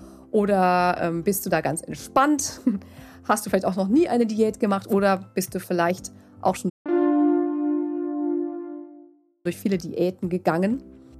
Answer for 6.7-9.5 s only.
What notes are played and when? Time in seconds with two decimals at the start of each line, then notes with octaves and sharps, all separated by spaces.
6.86 D4 F4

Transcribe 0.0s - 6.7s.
oder ähm, bist du da ganz entspannt? Hast du vielleicht auch noch nie eine Diät gemacht oder bist du vielleicht auch schon